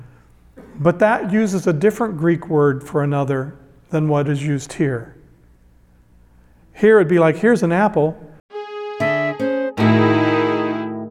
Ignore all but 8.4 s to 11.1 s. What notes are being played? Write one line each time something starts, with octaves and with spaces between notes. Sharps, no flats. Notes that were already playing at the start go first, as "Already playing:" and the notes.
G#4
D3 E5
C#4 C5
A2 D#3 D#4 E4 F#4 G#4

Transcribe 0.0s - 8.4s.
but that uses a different Greek word for another than what is used here. Here it'd be like, here's an apple.